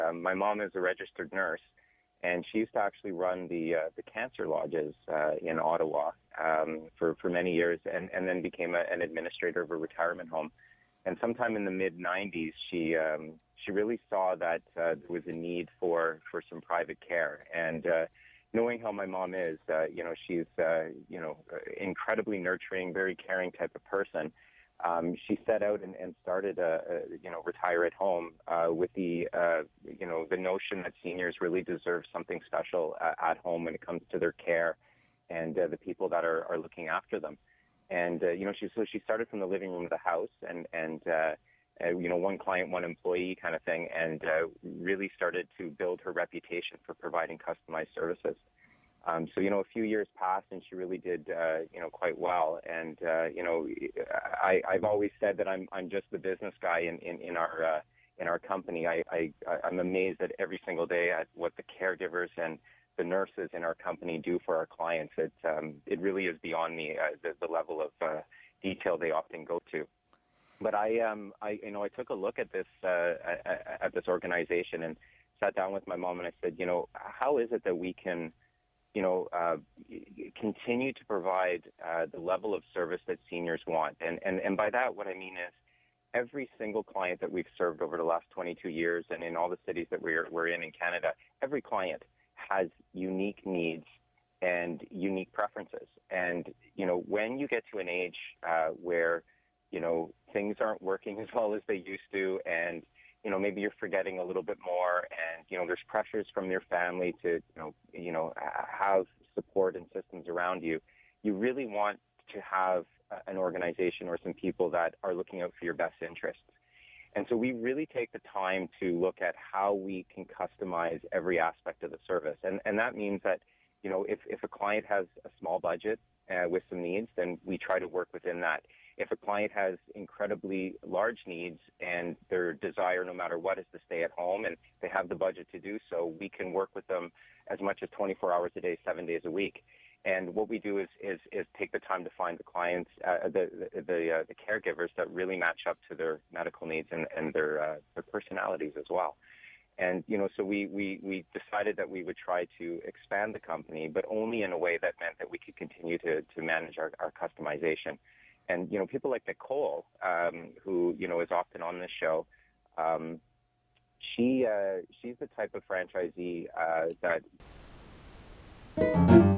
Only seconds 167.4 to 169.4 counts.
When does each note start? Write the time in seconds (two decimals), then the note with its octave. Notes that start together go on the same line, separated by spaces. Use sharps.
168.77 D#4 B4
168.94 F2 C#3
169.08 A#2 F#3 A#3 E4 F4
169.19 G2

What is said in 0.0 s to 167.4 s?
Um, my mom is a registered nurse, and she used to actually run the uh, the cancer lodges uh, in Ottawa um, for for many years, and and then became a, an administrator of a retirement home. And sometime in the mid '90s, she um, she really saw that uh, there was a need for for some private care, and uh, knowing how my mom is, uh, you know, she's uh, you know incredibly nurturing, very caring type of person um, she set out and, and started a, a, you know retire at home uh, with the uh, you know the notion that seniors really deserve something special uh, at home when it comes to their care and uh, the people that are, are looking after them. And uh, you know she so she started from the living room of the house and and uh, uh, you know one client one employee kind of thing and uh, really started to build her reputation for providing customized services. Um, so you know, a few years passed, and she really did uh, you know quite well. And uh, you know, I, I've always said that I'm I'm just the business guy in in, in our uh, in our company. I, I I'm amazed at every single day at what the caregivers and the nurses in our company do for our clients. It um, it really is beyond me uh, the, the level of uh, detail they often go to. But I um I you know I took a look at this uh, at, this organization and sat down with my mom and I said, you know, how is it that we can you know, uh, continue to provide uh, the level of service that seniors want. And, and, and by that, what I mean is every single client that we've served over the last 22 years and in all the cities that we're, we're in in Canada, every client has unique needs and unique preferences. And, you know, when you get to an age uh, where, you know, things aren't working as well as they used to and you know, maybe you're forgetting a little bit more and, you know, there's pressures from your family to, you know, you know, have support and systems around you. You really want to have an organization or some people that are looking out for your best interests. And so we really take the time to look at how we can customize every aspect of the service. And, and that means that, you know, if, if a client has a small budget uh, with some needs, then we try to work within that. If a client has incredibly large needs and their desire, no matter what, is to stay at home and they have the budget to do so, we can work with them as much as 24 hours a day, seven days a week. And what we do is is, is take the time to find the clients, uh, the the the, uh, the, caregivers that really match up to their medical needs and and their uh, their personalities as well. And you know, so we we we decided that we would try to expand the company, but only in a way that meant that we could continue to to manage our, our customization. And you know, people like Nicole, um, who you know is often on this show, um, she uh, she's the type of franchisee uh, that